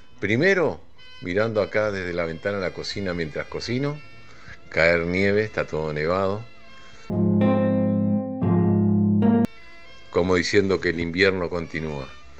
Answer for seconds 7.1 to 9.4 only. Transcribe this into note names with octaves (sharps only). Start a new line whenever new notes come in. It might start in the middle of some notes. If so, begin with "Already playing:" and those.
Already playing: G#2 F3 G#3
C4
G#2 F3 G#3
A#3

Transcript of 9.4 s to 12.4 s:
Como diciendo que el invierno continúa.